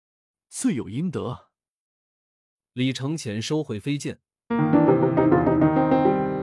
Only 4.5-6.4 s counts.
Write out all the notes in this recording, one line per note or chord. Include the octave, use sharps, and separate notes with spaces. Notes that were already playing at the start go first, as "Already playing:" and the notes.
Already playing: A#3
D#3
E3 D4
C3
C3
C3 D#4
E2 F4
C3 D#4
D#3 D#4
C4
C4
G3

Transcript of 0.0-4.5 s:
罪有应得。李承前收回飞剑，